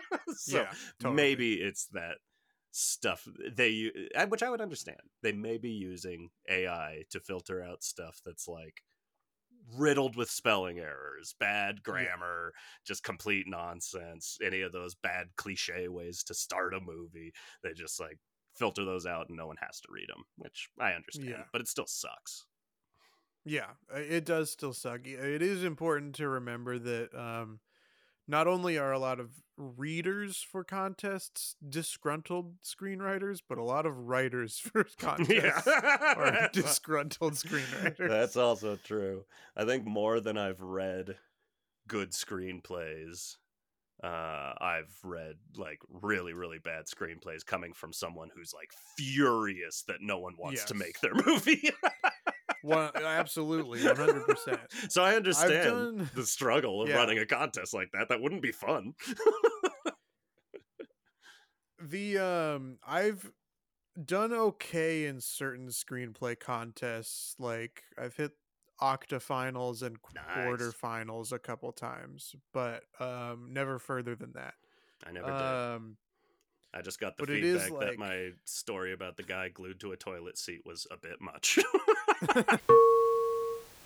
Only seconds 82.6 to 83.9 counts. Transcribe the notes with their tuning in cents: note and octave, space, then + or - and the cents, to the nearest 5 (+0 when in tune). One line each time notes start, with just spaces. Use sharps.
A#4 -25 C#6 +0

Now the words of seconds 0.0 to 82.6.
so yeah, totally. maybe it's that stuff they which i would understand they may be using ai to filter out stuff that's like riddled with spelling errors bad grammar just complete nonsense any of those bad cliche ways to start a movie they just like filter those out and no one has to read them which i understand Yeah. but it still sucks Yeah, uh, it does still suck. It is important to remember that um, not only are a lot of readers for contests disgruntled screenwriters, but a lot of writers for contests are disgruntled screenwriters. That's also true. I think more than I've read good screenplays, uh, I've read like really, really bad screenplays coming from someone who's like furious that no one wants to make their movie. One, absolutely, one hundred percent. so I understand done- the struggle of Yeah. running a contest like that. That wouldn't be fun. The um, I've done okay in certain screenplay contests. Like I've hit octafinals and Nice. quarterfinals a couple times, but um, never further than that. I never did. Um, I just got the But it is feedback that like- my story about the guy glued to a toilet seat was a bit much.